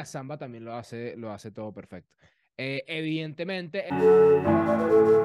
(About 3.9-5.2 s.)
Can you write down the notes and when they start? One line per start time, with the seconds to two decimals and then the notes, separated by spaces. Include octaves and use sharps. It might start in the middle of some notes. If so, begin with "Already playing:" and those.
Already playing: F#2 D3 F#3
3.99 A4
4.44 A1 A2 E3 D5
4.66 D5
4.78 B4
4.89 A4
5.05 A4